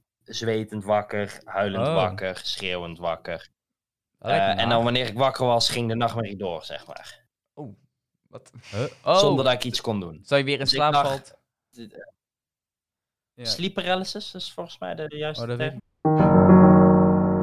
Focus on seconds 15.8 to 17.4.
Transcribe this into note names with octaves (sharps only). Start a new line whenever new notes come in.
D#3
F#1
F#2
F#3
D#3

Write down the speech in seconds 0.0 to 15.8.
zwetend wakker, huilend Oh. wakker, schreeuwend wakker. Me Eh, en dan wanneer ik wakker was, ging de nachtmerrie door, zeg maar. Oh, wat? Huh? Oh, Zonder dat ik iets kon doen. zou je weer in Dus slaap valt? Ja. Sleep paralysis is volgens mij de juiste Oh, dat weet term.